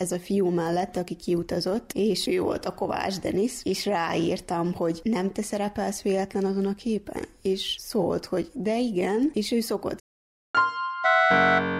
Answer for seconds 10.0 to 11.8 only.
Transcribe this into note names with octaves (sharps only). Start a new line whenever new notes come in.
C6 F6
E5 F#5
F#1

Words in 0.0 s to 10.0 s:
ez a fiú mellett, aki kiutazott, és ő volt a Kovács Denis, és ráírtam, hogy nem te szerepelsz véletlen azon a képen? És szólt, hogy de igen, és ő szokott